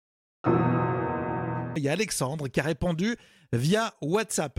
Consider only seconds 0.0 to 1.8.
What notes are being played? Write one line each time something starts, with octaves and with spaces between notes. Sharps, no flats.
F#1 E2 B2 F3 D#6 E6